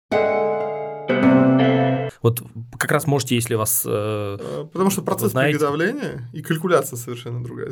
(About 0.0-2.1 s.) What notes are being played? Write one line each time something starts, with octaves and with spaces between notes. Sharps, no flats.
D3 G#3 E5 F#5 G5
F5
C3 G3 B3 C5 F5 F#5
C3 A#3 C4 D4
A4 B4 C5 E5 F5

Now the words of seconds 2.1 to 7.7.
Вот как раз можете, если вас... Э, а, Потому что процесс знаете, приготовления и калькуляция совершенно другая.